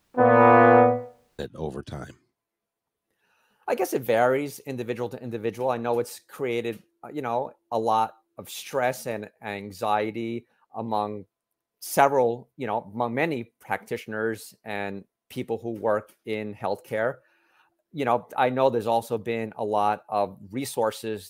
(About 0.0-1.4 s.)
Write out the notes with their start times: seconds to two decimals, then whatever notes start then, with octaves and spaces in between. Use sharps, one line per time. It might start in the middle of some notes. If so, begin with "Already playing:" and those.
0.17 A#2 B3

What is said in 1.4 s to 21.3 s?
it over time? I guess it varies individual to individual. I know it's created, uh, you know, a lot of stress and anxiety among several, you know, among many practitioners and people who work in healthcare you know, I know there's also been a lot of resources